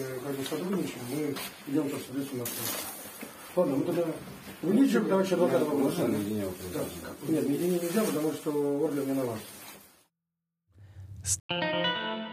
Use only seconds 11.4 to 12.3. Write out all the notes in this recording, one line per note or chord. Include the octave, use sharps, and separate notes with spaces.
F3
D#4
F3
B4
A3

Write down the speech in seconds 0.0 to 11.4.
как бы сотрудничаем, мы идем по соответственно Ладно, мы тогда увеличим, товарищ адвокат, вопрос. Да. Нет, наедине нельзя, потому что ордер виноват. С